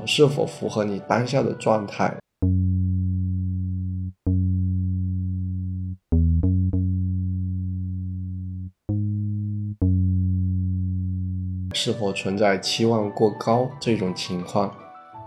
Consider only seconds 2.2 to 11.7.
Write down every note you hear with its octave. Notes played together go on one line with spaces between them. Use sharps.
F#2
F#2
E2
F#2
F#2
G#2
F#2